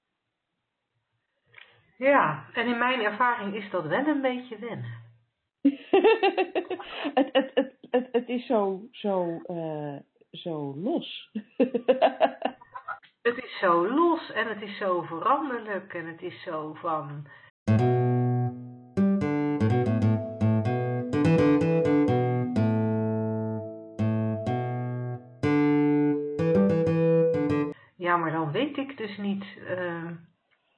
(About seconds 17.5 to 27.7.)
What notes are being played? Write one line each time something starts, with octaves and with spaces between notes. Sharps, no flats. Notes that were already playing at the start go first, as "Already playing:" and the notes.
A2
B2
G3
D3
A2
B2
A2
A2
A2
B2
D3
E3
D3
E3
D3
B2
A2
A2
B2
D3
E3
G3
E3
E3
D3
D3